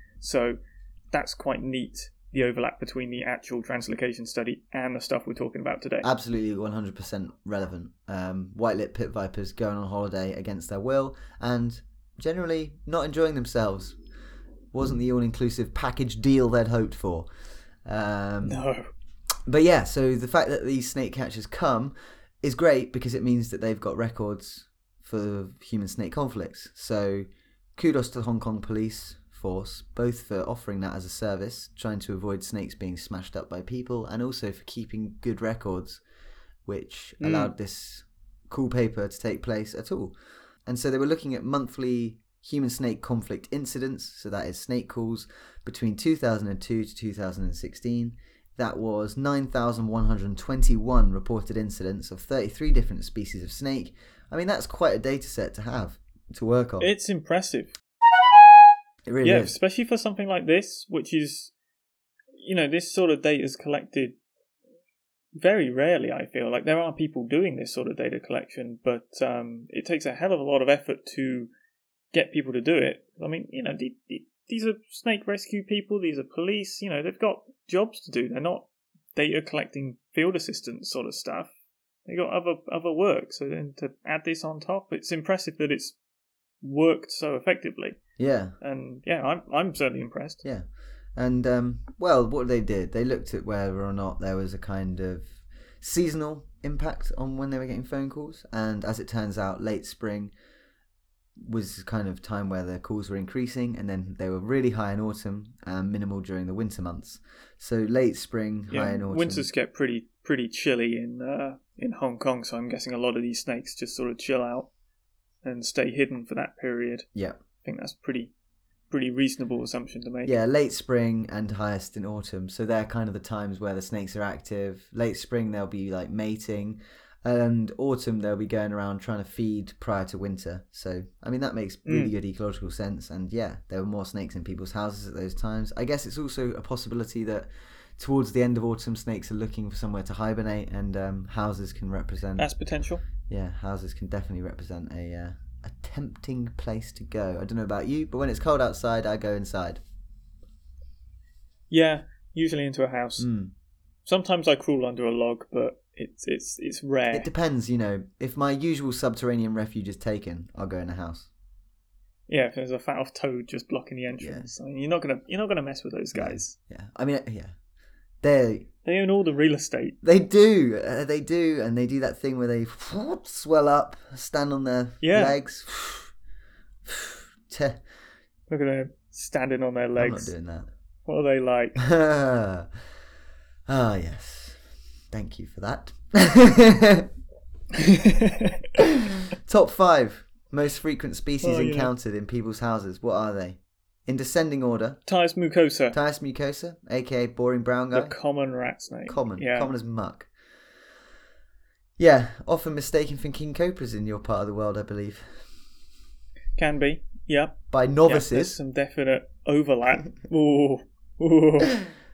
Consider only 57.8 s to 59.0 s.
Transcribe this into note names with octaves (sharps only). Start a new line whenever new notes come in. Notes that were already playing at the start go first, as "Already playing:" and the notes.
A#5
F#5
B5
G#5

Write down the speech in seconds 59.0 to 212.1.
It really yeah, is. especially for something like this, which is, you know, this sort of data is collected very rarely. I feel like there are people doing this sort of data collection, but um, it takes a hell of a lot of effort to get people to do it. I mean, you know, the- the- these are snake rescue people. These are police. You know, they've got jobs to do. They're not data collecting field assistant sort of stuff. They got other other work. So then to add this on top, it's impressive that it's worked so effectively yeah, and yeah, I'm I'm certainly impressed. yeah. And, um, well, what they did, they looked at whether or not there was a kind of seasonal impact on when they were getting phone calls. And as it turns out, late spring was kind of time where the calls were increasing, and then they were really high in autumn and minimal during the winter months. So late spring, high Yeah, in autumn. winters get pretty pretty chilly in uh, in Hong Kong, so I'm guessing a lot of these snakes just sort of chill out and stay hidden for that period. Yeah. I think that's pretty pretty reasonable assumption to make. Yeah, late spring and highest in autumn. So they're kind of the times where the snakes are active. Late spring they'll be like mating, and autumn they'll be going around trying to feed prior to winter. So I mean that makes really Mm. good ecological sense. And yeah, there were more snakes in people's houses at those times. I guess it's also a possibility that towards the end of autumn snakes are looking for somewhere to hibernate, and um, houses can represent. That's potential. yeah, houses can definitely represent a. Uh, a tempting place to go. I don't know about you, but when it's cold outside, I go inside. Yeah, usually into a house. Mm. Sometimes I crawl under a log, but it's it's it's rare. It depends, you know. If my usual subterranean refuge is taken, I'll go in a house. yeah, if there's a fat off toad just blocking the entrance, I mean, you're not gonna you're not gonna mess with those guys. Yeah, I mean, yeah, they They own all the real estate. they do, uh, they do, and they do that thing where they swell up, stand on their Yeah. legs. Te- Look at them standing on their I'm not legs. doing that. What are they like? ah, yes. Thank you for that. Top five most frequent species Oh, yeah. encountered in people's houses. What are they? In descending order: Ptyas mucosa, Ptyas mucosa, aka boring brown guy. the common rat snake. common, yeah. common as muck. Yeah, often mistaken for king cobras in your part of the world, I believe, Can be. Yeah. by novices. some definite overlap. Ooh. Ooh.